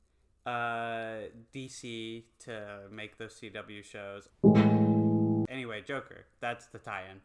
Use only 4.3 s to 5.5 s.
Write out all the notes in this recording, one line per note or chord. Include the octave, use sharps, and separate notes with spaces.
A2 E3 G#3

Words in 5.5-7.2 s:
Anyway, Joker. That's the tie-in.